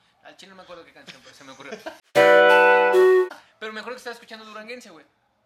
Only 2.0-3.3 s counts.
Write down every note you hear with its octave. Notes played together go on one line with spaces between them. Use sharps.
G3 E4 B4 D5 F#5
A5
F#4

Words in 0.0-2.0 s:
Al chile no me acuerdo qué canción, pero se me ocurrió.